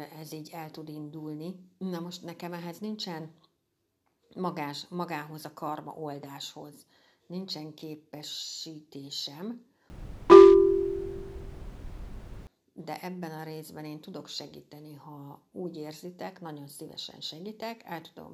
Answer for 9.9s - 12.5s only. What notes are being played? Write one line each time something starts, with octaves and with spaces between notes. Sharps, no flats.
F4 G4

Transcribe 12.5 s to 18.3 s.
de ebben a részben én tudok segíteni, ha úgy érzitek, nagyon szívesen segítek, el tudom